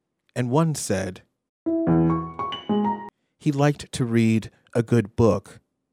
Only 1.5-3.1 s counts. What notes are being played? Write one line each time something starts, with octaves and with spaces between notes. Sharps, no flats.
E4
E2
C#6
C#6
F#7
G#3
A#5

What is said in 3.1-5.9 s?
he liked to read a good book,